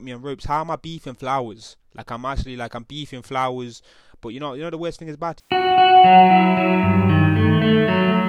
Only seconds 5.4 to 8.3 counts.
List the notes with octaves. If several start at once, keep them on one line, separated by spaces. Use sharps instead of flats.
F#4
F#4
F#3
E4
F#3
G2
D#3
A3
A3
F#3